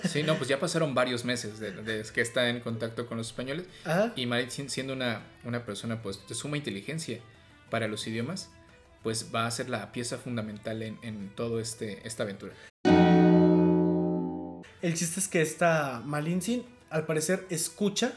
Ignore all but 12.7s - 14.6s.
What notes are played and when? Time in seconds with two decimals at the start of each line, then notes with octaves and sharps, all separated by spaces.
12.85 F2 D#4 F#4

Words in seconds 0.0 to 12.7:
Sí, no, pues ya pasaron varios meses desde que está en contacto con los españoles. Y Malincia, siendo una, una persona pues, de suma inteligencia para los idiomas, pues va a ser la pieza fundamental en, en todo este, esta aventura.